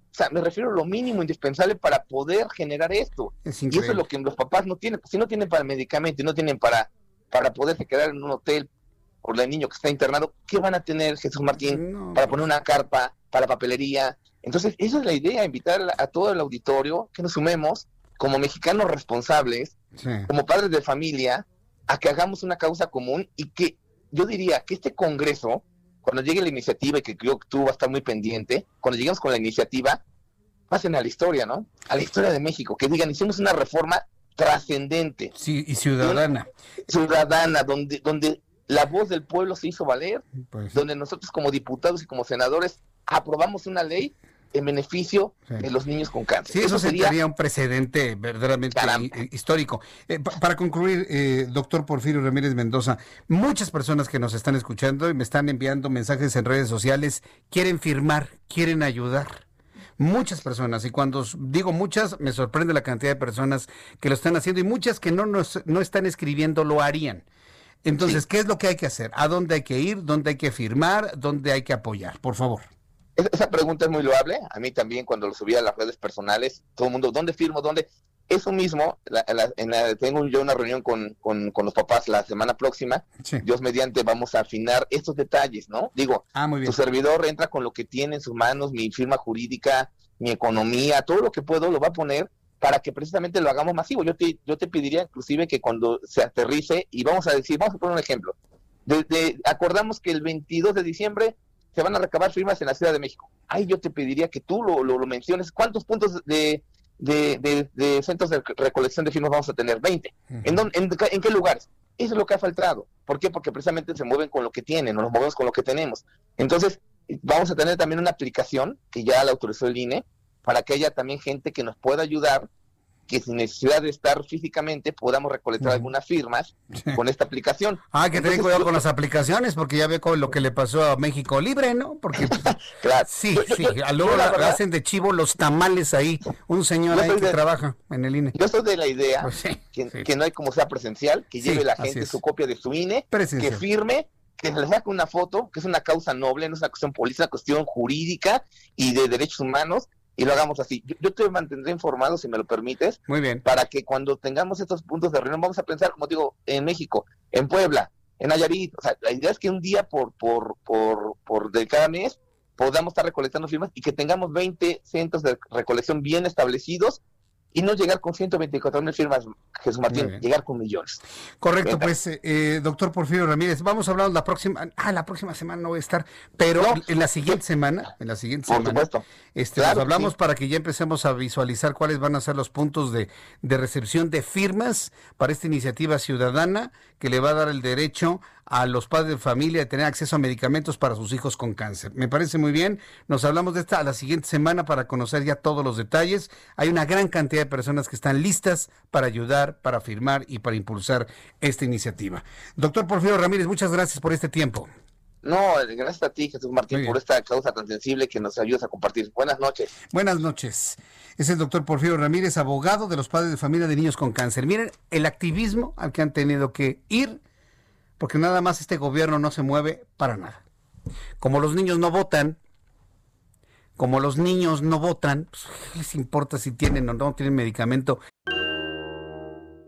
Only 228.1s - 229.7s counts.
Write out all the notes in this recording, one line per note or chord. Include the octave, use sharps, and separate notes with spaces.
D#2 E4 F#4 A#4 G6 F7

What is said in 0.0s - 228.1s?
O sea, me refiero a lo mínimo indispensable para poder generar esto. y eso es lo que los papás no tienen. Si no tienen para medicamentos y no tienen para, para poderse quedar en un hotel por el niño que está internado, ¿qué van a tener, Jesús Martín, para poner una carpa, para papelería, entonces, esa es la idea, invitar a todo el auditorio que nos sumemos como mexicanos responsables, como padres de familia, a que hagamos una causa común y que yo diría que este Congreso, cuando llegue la iniciativa, y que creo que tú vas a estar muy pendiente, cuando lleguemos con la iniciativa, pasen a la historia, ¿no? A la historia de México, que digan, hicimos una reforma trascendente. Sí, y ciudadana. Ciudadana, donde, donde la voz del pueblo se hizo valer, pues donde nosotros como diputados y como senadores aprobamos una ley en beneficio de los niños con cáncer. Sí, eso, sería un precedente verdaderamente histórico. Eh, para concluir, eh, doctor Porfirio Ramírez Mendoza, muchas personas que nos están escuchando y me están enviando mensajes en redes sociales quieren firmar, quieren ayudar. Muchas personas, y cuando digo muchas, me sorprende la cantidad de personas que lo están haciendo y muchas que no, nos, no están escribiendo lo harían. Entonces, ¿qué es lo que hay que hacer? ¿A dónde hay que ir? ¿Dónde hay que firmar? ¿Dónde hay que apoyar? Por favor. Esa pregunta es muy loable. A mí también cuando lo subí a las redes personales, todo el mundo, ¿dónde firmo? ¿Dónde? Eso mismo, tengo yo una reunión con, los papás la semana próxima. Dios mediante vamos a afinar estos detalles, ¿no? Digo, ah, tu servidor entra con lo que tiene en sus manos, mi firma jurídica, mi economía, todo lo que puedo lo va a poner para que precisamente lo hagamos masivo. Yo te, yo te pediría inclusive que cuando se aterrice, y vamos a decir, vamos a poner un ejemplo. Desde, acordamos que el 22 de diciembre se van a recabar firmas en la Ciudad de México. Ahí yo te pediría que tú lo, lo, menciones. ¿Cuántos puntos de, de, centros de recolección de firmas vamos a tener? 20. ¿En, ¿En, qué lugares? Eso es lo que ha faltado. ¿Por qué? Porque precisamente se mueven con lo que tienen, nos movemos con lo que tenemos. Entonces, vamos a tener también una aplicación que ya la autorizó el INE para que haya también gente que nos pueda ayudar que sin necesidad de estar físicamente podamos recolectar algunas firmas con esta aplicación. Ah, que tener cuidado con las aplicaciones, porque ya ve con lo que le pasó a México Libre, ¿no? Porque claro. sí, sí, a luego la, hacen de chivo los tamales ahí, un señor ahí que trabaja en el INE. Yo soy de la idea pues que, no hay como sea presencial, que lleve la gente su copia de su INE, que firme que se le saque una foto, que es una causa noble, no es una cuestión política, es una cuestión jurídica y de derechos humanos, y lo hagamos así. Yo, te mantendré informado, si me lo permites. Muy bien. Para que cuando tengamos estos puntos de reunión, vamos a pensar, como digo, en México, en Puebla, en Nayarit. O sea, la idea es que un día por, por, por, por de cada mes podamos estar recolectando firmas y que tengamos 20 centros de recolección bien establecidos y no llegar con 124 mil firmas, Jesús Martín, llegar con millones. Correcto, pues, eh, doctor Porfirio Ramírez, vamos a hablar la próxima, ah, la próxima semana no voy a estar, pero en la siguiente semana, en la siguiente Por semana, supuesto. este, nos hablamos para que ya empecemos a visualizar cuáles van a ser los puntos de, de recepción de firmas para esta iniciativa ciudadana que le va a dar el derecho a los padres de familia de tener acceso a medicamentos para sus hijos con cáncer. Me parece muy bien. Nos hablamos de esta a la siguiente semana para conocer ya todos los detalles. Hay una gran cantidad de personas que están listas para ayudar, para firmar y para impulsar esta iniciativa. Doctor Porfirio Ramírez, muchas gracias por este tiempo. No, gracias a ti, Jesús Martín, por esta causa tan sensible que nos ayudas a compartir. Buenas noches. Buenas noches. Es el doctor Porfirio Ramírez, abogado de los padres de familia de niños con cáncer. Miren el activismo al que han tenido que ir porque nada más este gobierno no se mueve para nada. Como los niños no votan, como los niños no votan, pues, ¿qué les importa si tienen o no tienen medicamento?